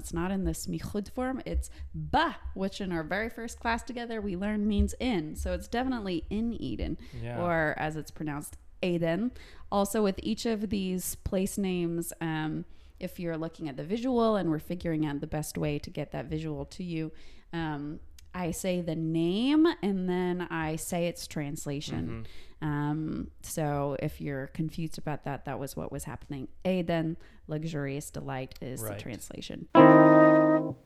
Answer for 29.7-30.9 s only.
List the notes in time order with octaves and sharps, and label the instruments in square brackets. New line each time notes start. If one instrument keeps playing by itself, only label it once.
[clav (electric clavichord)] D#3 C4 E4 [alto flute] D#4